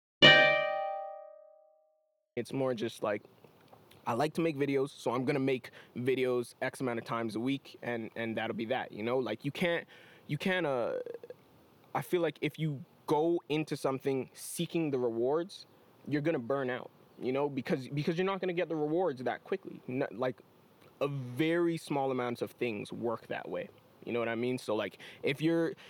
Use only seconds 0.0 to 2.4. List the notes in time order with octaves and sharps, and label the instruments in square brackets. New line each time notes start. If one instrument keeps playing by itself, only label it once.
[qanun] D5 D#5 G5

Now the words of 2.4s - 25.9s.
It's more just like I like to make videos, so I'm gonna make videos X amount of times a week, and and that'll be that. You know, like you can't you can't. Uh, I feel like if you go into something seeking the rewards, you're gonna burn out. You know, because because you're not gonna get the rewards that quickly. Like a very small amounts of things work that way. You know what I mean? So like if you're